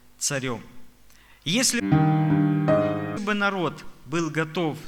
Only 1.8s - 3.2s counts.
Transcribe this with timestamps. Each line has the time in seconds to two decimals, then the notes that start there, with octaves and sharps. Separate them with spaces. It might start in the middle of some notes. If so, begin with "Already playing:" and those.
Already playing: G2
1.92 D#3
2.30 G2
2.68 G#2 D#5